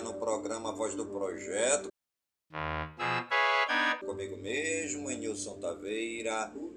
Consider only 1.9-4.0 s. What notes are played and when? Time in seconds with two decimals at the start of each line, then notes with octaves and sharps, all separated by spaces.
2.52 D#2
2.99 B2 F3 G#4 E6
3.31 G#4 B4 C#5 E5 F5
3.68 B3 D4 D#4 G5 G#6